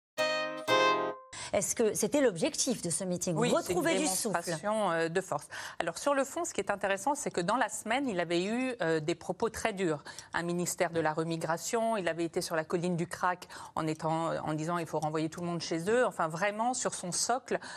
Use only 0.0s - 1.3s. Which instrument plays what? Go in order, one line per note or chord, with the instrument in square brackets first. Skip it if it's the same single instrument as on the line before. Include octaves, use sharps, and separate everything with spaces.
[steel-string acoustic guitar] D#3 C4 D#4 [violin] D#5
[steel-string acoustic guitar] C3 F3 G#3 D#4 [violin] C5